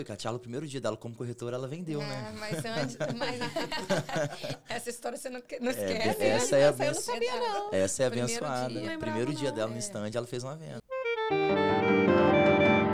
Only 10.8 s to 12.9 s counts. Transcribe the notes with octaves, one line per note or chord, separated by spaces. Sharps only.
C5
A#4
A4
D#3 G4
G2 G3
A4
A2 A3
A#4
G2 G3
F2 F3 C5
D3
D#3
D5
G2 G3
D5
A2 A3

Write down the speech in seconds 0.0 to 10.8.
que a Tchala, o primeiro dia dela como corretora, ela vendeu, É, né? mas antes. mas- essa história você não, não esquece. essa né? é a Essa eu não sabia, não. Essa é a Primeiro abençoada. dia. Primeiro Lembrava dia não, dela no é. stand, ela fez uma venda.